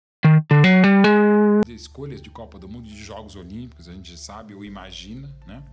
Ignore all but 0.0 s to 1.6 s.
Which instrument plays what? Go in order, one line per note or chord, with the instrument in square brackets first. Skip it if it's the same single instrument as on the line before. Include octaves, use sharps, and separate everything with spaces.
[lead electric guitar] D#3
D3
F#3
G3
G#3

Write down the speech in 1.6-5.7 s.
escolhas de Copa do Mundo, de Jogos Olímpicos, a gente sabe ou imagina, né?